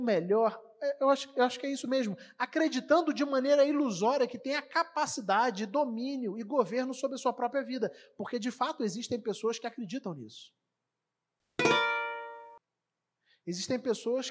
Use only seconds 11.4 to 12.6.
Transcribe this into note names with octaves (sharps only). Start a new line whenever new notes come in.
B4
A#4
D5